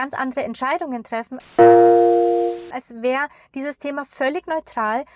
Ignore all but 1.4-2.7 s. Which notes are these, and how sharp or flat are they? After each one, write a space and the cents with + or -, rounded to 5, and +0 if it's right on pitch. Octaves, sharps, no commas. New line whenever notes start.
F4 -5 A#4 +0 F5 +0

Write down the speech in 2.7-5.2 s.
als wäre dieses Thema völlig neutral